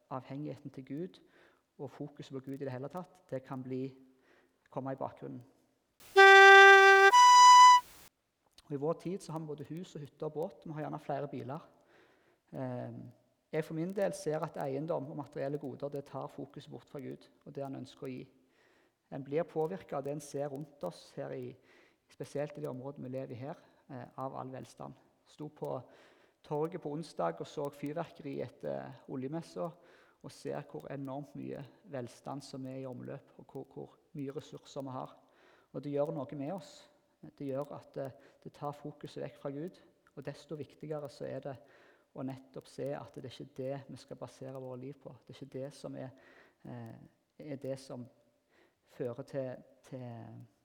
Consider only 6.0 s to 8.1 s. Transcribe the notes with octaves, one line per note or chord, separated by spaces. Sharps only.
G4
B5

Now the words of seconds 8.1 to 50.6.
Og I vår tid så har vi både hus, og hytte og båt. Vi har gjerne flere biler. Eh, jeg for min del ser at eiendom og materielle goder det tar fokuset bort fra Gud og det han ønsker å gi. En blir påvirka av det en ser rundt oss, her i, spesielt i de områdene vi lever i her, eh, av all velstand. Sto på torget på onsdag og så fyrverkeri etter oljemessa og ser hvor enormt mye velstand som er i omløp, og hvor, hvor mye ressurser vi har. Og det gjør noe med oss. Det gjør at det, det tar fokuset vekk fra Gud. Og desto viktigere så er det å nettopp se at det er ikke det vi skal basere våre liv på. Det er ikke det som er, eh, er det som fører, til, til,